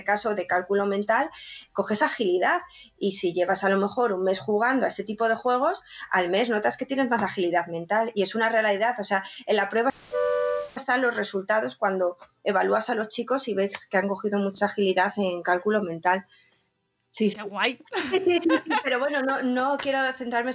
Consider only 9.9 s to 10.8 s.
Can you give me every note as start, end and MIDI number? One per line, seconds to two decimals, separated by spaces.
10.13 10.59 71
10.13 10.65 74